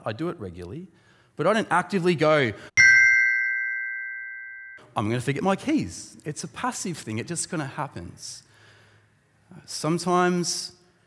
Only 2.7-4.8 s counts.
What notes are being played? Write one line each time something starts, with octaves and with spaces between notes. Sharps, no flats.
G6 B6 C7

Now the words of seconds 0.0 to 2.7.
I do it regularly. But I don't actively go,